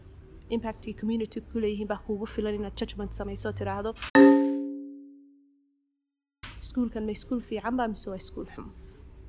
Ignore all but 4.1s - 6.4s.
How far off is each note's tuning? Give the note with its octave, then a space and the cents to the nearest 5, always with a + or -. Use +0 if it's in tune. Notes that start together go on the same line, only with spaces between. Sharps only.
C#4 +25 G4 +40 C5 +0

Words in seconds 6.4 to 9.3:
iskuulkan ma iskuul fiican baa mise waa iskuul xum